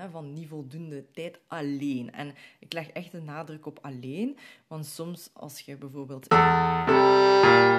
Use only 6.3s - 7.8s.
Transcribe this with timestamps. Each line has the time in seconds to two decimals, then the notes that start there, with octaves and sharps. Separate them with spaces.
6.31 E2 A4 E6
6.87 C3 G3 A4
7.43 A#2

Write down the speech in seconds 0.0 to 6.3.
hè, van niet voldoende tijd alleen. En ik leg echt de nadruk op alleen, want soms als je bijvoorbeeld